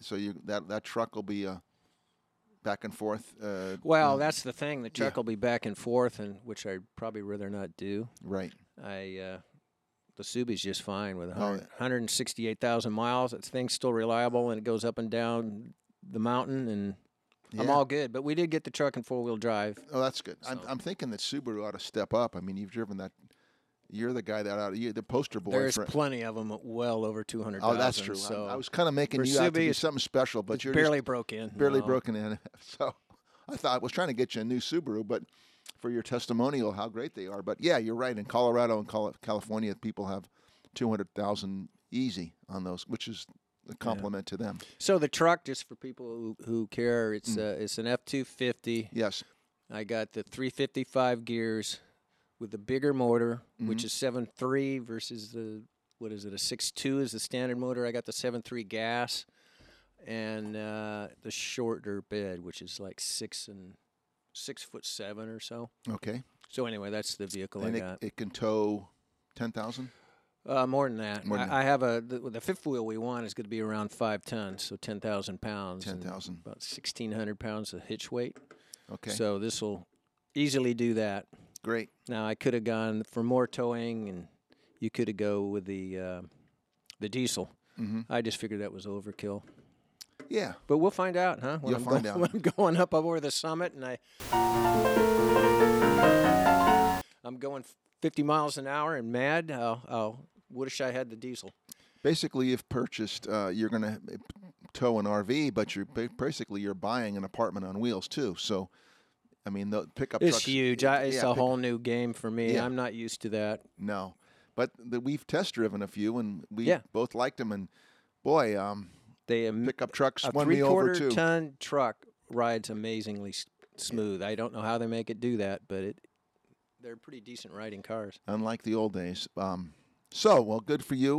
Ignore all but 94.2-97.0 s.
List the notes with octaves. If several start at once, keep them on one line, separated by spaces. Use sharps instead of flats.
A#2 F#5 A#5
A#2
F5 A5
A3
C5
A3 A#4
A#2
A#4
C5
A#2 A#4
A#3 A4
C#2 A#4
F5
D#3 C5 D#5
F#2 D#5 F#5
F#2 F5 A5
C6
A3 F#5 A#5